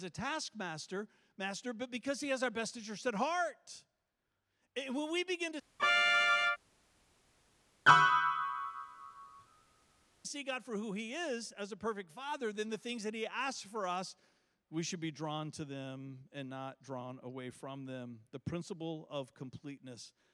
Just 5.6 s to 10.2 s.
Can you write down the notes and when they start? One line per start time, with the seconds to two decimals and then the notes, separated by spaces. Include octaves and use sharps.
5.81 D5 F5
7.86 B5 C#6 D#6 E6 F#6 G6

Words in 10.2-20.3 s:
see God for who He is as a perfect Father, then the things that He asks for us, we should be drawn to them and not drawn away from them. The principle of completeness.